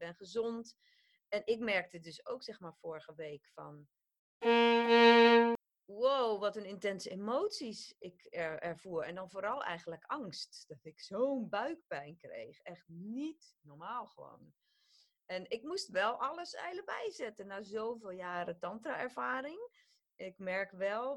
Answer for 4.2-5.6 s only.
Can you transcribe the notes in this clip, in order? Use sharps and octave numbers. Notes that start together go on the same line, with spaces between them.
A#3
A#3